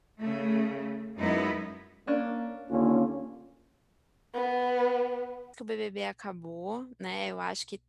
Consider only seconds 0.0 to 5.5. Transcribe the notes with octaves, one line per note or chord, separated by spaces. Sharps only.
C#3 A3
F#2 G#3 B3 D#4 E4
A#3 C#4 D4
D#2 D3 A#3 C#4 F4
B3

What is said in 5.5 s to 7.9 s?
que o BBB acabou, né? Eu acho que